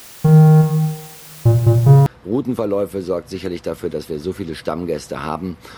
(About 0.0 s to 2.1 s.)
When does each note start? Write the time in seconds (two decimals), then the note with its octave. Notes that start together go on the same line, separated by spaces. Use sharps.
0.24 D#3
1.45 A#2
1.66 A#2
1.86 C#3